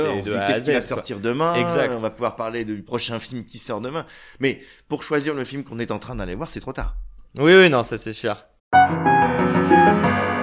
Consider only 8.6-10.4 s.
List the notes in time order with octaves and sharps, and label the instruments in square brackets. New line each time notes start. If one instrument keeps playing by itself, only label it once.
[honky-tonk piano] F#1 [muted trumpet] F#5
[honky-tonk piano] E3
[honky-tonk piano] C3 [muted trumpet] G#5
[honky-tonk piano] E2
F#2
F#2
[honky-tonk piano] F3 [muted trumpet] G#5
[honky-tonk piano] G#3
G1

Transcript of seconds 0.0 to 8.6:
c'est On se de dit A à qu'est-ce qui va sortir demain? Exact. On va pouvoir parler du prochain film qui sort demain. Mais pour choisir le film qu'on est en train d'aller voir, c'est trop tard. Oui, oui, non, ça c'est sûr.